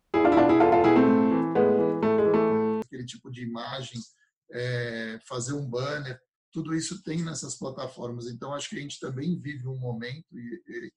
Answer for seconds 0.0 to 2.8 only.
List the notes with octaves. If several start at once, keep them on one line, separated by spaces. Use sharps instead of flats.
E2 E4 G#4
D4 F4
E4
B2 D4 F4
E4 G#4
E2 F4 A4
F4 A4
B2 E4 G#4
A3 C4
A2
E3
A2 G#3 B3
E3
A2 A3
G#3
E3
A3
A2